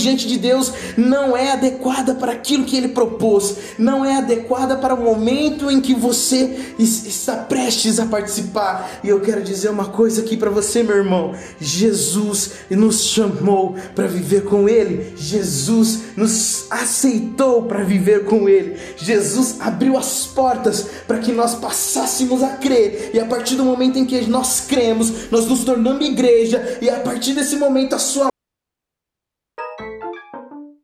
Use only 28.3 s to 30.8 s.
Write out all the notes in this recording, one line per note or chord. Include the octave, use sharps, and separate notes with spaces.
A#4 B4 D#5 G#5 A#5 E7
A#1 A3 A4 C5 C#6 B6
F4 A4 F5 A5
G#5 D6
B3 C#4 A#4 C5
D4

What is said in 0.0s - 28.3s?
diante de Deus não é adequada para aquilo que ele propôs, não é adequada para o momento em que você está prestes a participar. E eu quero dizer uma coisa aqui para você, meu irmão: Jesus nos chamou para viver com ele, Jesus nos aceitou para viver com ele, Jesus abriu as portas para que nós passássemos a crer, e a partir do momento em que nós cremos, nós nos tornamos igreja, e a partir desse momento a sua